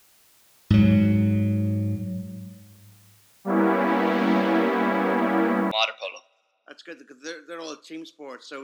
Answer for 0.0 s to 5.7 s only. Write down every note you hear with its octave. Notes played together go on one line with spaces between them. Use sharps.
G#2 F#3
G3 A#3 B3 C#4 E4